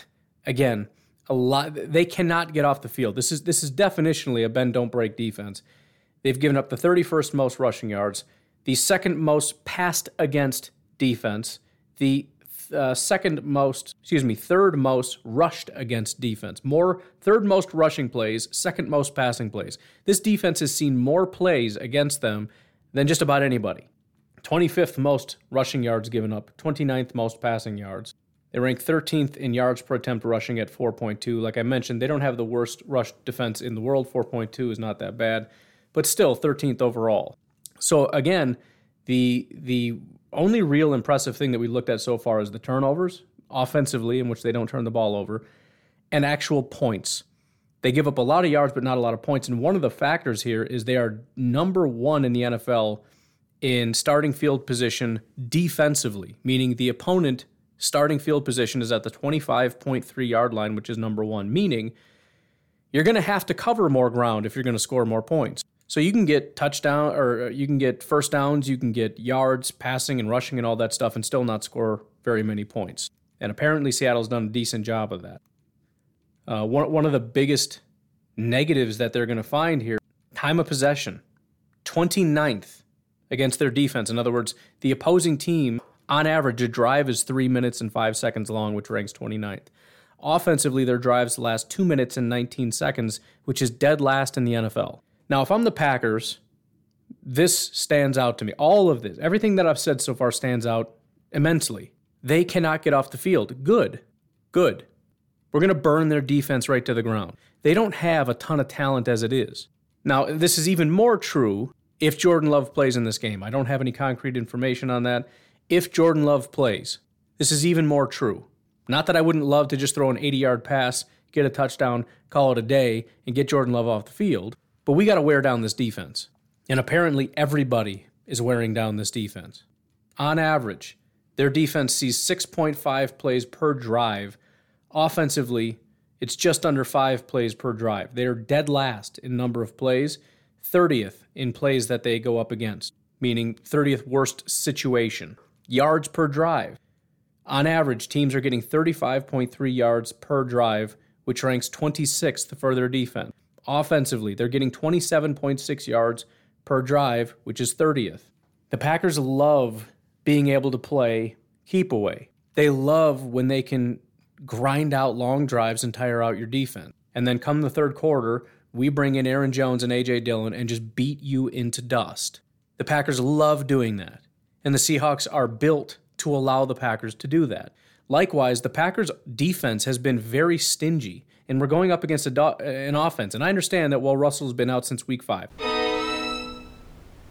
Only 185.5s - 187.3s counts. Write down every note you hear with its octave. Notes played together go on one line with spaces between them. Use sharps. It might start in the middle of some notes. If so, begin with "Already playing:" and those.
B3 D#4 A4 D#6
E6